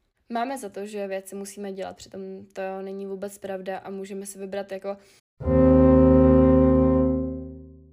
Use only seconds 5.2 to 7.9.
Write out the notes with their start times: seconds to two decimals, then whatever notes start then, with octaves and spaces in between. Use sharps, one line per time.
5.43 D#2 C4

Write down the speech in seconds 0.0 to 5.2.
Máme za to, že věci musíme dělat, přitom to není vůbec pravda a můžeme si vybrat jako,